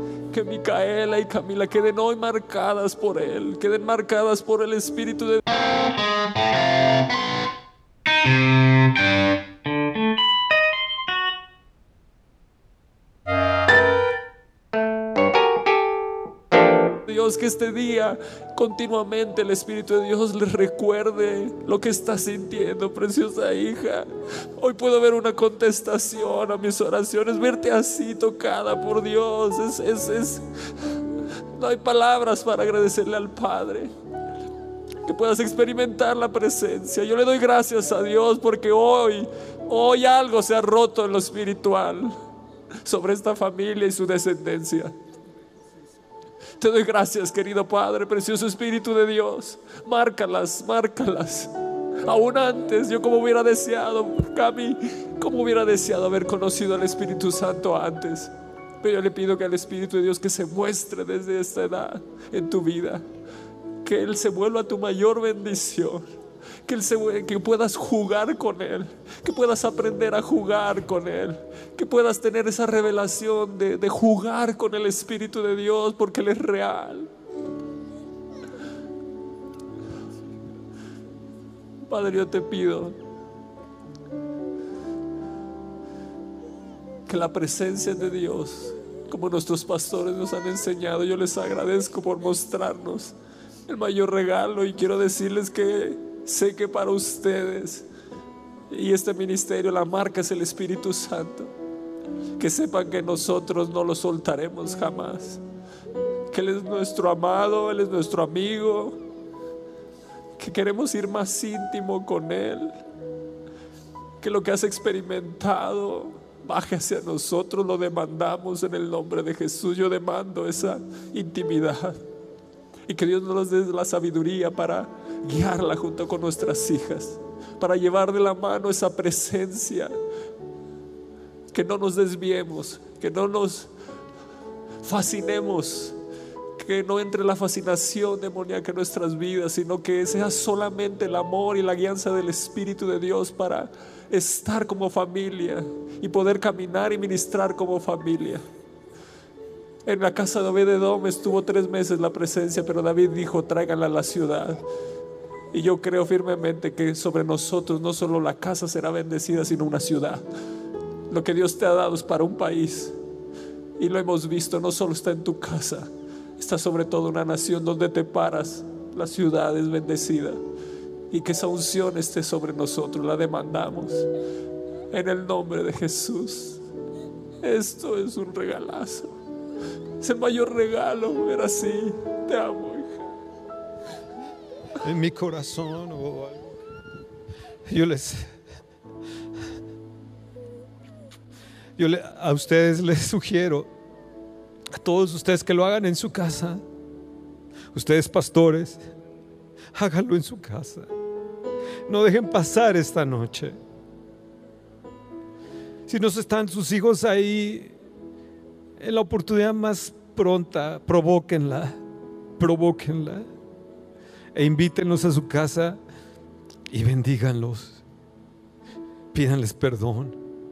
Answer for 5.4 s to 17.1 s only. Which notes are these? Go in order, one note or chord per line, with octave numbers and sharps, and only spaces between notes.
A#3 C4
G#3
A2
C3 F4
B3 C6
D#4
C3
D4 G5
D3
A3
B5
D#5
C6
F#4
F#2 D#5 F5
A#4 B4 G5 A6
A3
G2 C#5
F#4 G4 A4 A#4 G#5
G4 A4 G#5
E3 F3 A#3 D4 G4 A4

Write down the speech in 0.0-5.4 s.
que Micaela y Camila queden hoy marcadas por Él, queden marcadas por el Espíritu de